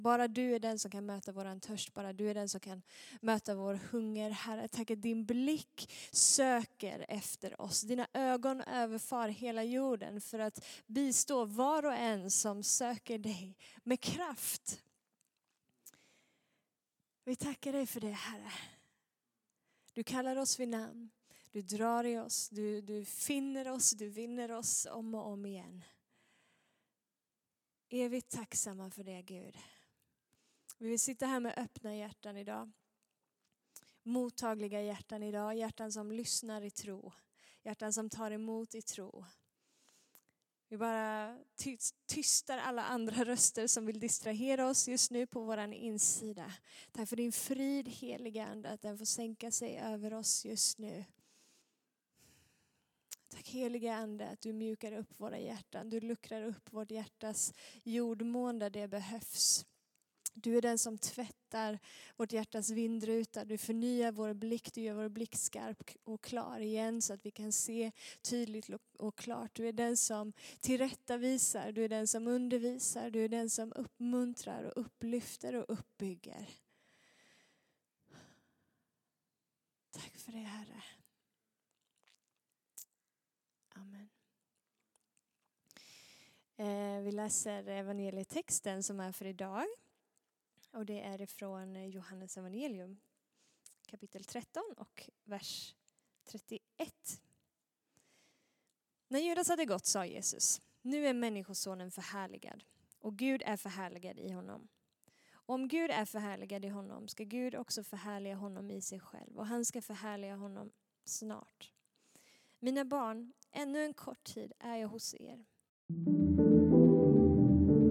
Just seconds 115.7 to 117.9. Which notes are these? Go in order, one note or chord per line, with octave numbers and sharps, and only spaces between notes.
E3
G3 D4
E2
E3 A3 D4 A4
E3
B3 E4 G4 B4
D2
D3 A3 D4 G4
E2
B2 G3 D4
E2
D3 A3 D4 A4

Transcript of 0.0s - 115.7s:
Bara du är den som kan möta våran törst. Bara du är den som kan möta vår hunger. Herre, tack att din blick söker efter oss. Dina ögon överfar hela jorden för att bistå var och en som söker dig med kraft. Vi tackar dig för det Herre. Du kallar oss vid namn. Du drar i oss, du, du finner oss, du vinner oss om och om igen. Evigt tacksamma för det Gud. Vi vill sitta här med öppna hjärtan idag. Mottagliga hjärtan idag, hjärtan som lyssnar i tro. Hjärtan som tar emot i tro. Vi bara tystar alla andra röster som vill distrahera oss just nu på vår insida. Tack för din frid heliga Ande, att den får sänka sig över oss just nu. Tack helige Ande att du mjukar upp våra hjärtan. Du luckrar upp vårt hjärtas jordmån där det behövs. Du är den som tvättar vårt hjärtas vindruta. Du förnyar vår blick, du gör vår blick skarp och klar igen så att vi kan se tydligt och klart. Du är den som tillrättavisar, du är den som undervisar, du är den som uppmuntrar och upplyfter och uppbygger. Tack för det Herre. Amen. Eh, vi läser evangelietexten som är för idag. Och det är ifrån Johannes evangelium, kapitel 13 och vers 31. När Judas hade gått sa Jesus, nu är Människosonen förhärligad och Gud är förhärligad i honom. Om Gud är förhärligad i honom ska Gud också förhärliga honom i sig själv och han ska förhärliga honom snart. Mina barn, ännu en kort tid är jag hos er.